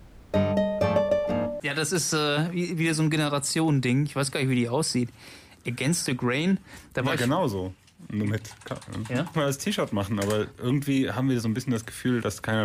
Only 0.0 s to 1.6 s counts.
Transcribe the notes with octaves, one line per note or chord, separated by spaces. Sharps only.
G2 D3 G3 D#5
D#5
G#2 F3 A3 D5
D5
D5
G#2 F3 A#3 D4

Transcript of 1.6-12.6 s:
Ja, das ist äh, wie- wieder so ein Generationending. Ich weiß gar nicht, wie die aussieht. Against the Grain. Da war Ja, ich, genau so. Nur mit. Ja? Mal das T-Shirt machen, aber irgendwie haben wir so ein bisschen das Gefühl, dass keiner